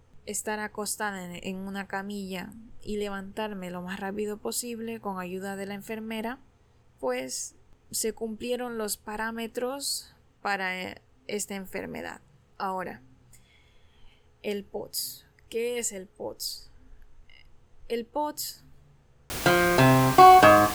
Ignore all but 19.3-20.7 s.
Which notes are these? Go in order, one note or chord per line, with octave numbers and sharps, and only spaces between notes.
F3
C3
F#4
G#2